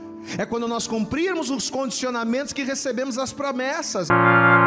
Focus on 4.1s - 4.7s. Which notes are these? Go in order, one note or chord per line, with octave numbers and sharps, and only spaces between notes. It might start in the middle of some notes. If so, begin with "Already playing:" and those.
Already playing: A#2 F3 C#4 F4
F5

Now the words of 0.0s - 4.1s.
É quando nós cumprirmos os condicionamentos que recebemos as promessas.